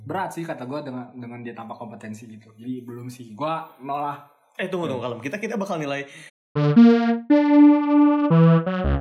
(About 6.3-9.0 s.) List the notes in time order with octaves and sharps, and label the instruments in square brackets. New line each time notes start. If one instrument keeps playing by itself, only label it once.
[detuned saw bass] D3
A#3
D4
E3
F#3
C#2